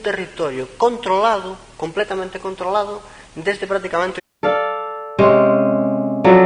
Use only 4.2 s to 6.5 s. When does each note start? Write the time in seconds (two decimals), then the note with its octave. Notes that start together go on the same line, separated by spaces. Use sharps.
4.43 A4 D5 F5
5.19 C3 G#3 C#4 C5
6.24 F3 F#3 A4 D5